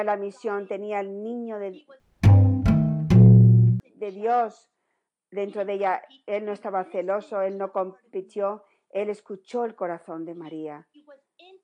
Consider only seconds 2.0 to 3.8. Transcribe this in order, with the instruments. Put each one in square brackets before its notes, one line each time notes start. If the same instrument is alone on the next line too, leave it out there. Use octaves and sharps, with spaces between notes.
[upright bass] G2 C4
D#3 A3
A#2 F#3